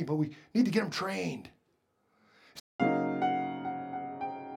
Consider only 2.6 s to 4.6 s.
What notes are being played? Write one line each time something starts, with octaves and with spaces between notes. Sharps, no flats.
C#3 F#3 A#3 D#4 F5
F#5
F#5
F#5
G5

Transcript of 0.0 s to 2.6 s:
but we need to get them trained. He